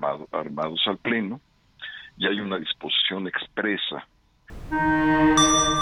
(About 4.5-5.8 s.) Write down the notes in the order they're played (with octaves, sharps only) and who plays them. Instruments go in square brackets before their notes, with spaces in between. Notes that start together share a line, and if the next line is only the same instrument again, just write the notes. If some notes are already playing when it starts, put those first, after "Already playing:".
[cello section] D#3 [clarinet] D#4
[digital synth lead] D6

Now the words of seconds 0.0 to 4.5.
armados al pleno, y hay una disposición expresa